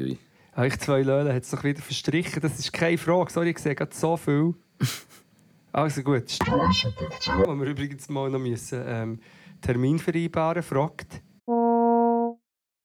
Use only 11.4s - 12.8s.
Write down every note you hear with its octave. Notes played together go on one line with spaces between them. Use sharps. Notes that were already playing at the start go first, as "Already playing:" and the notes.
A#3